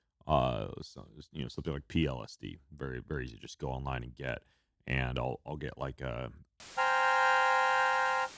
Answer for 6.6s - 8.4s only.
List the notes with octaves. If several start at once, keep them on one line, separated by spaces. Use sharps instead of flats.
C5 G5 G#5 A#5 F6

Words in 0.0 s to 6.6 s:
uh so- you know something like PLSD. Very very easy just go online and get. And I'll I'll get like a